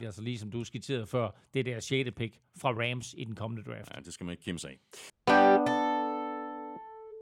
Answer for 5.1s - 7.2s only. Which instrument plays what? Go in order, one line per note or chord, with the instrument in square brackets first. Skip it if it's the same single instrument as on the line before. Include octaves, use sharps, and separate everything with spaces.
[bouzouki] G3 G4 [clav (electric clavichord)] B3 D4
[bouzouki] A4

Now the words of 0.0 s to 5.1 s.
altså, ligesom du skitserede før, det der 6. pick fra Rams i den kommende draft. Ja, det skal man ikke kæmpe sig af.